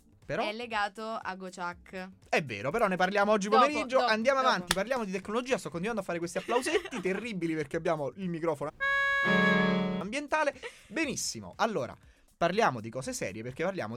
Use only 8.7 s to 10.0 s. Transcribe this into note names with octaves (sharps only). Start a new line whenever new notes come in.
C#5
D3 F#3 G#3